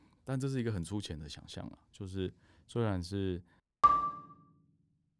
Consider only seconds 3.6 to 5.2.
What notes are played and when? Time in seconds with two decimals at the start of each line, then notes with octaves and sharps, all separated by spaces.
3.84 D6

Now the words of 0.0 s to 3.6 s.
但这是一个很粗浅的想象啊。就是虽然是